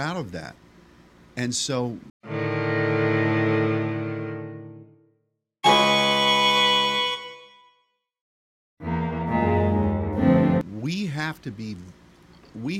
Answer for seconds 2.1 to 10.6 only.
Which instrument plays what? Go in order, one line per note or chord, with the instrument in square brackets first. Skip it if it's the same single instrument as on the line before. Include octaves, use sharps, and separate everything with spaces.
[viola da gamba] A2 D3 D#3
[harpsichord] C#2 G#5 [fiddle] B4 C#6
[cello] E2 A#3
[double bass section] F#2 G#3 [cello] A#2
[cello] D#2
[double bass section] G1 A3 C4 [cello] F3 D4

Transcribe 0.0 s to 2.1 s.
out of that. And so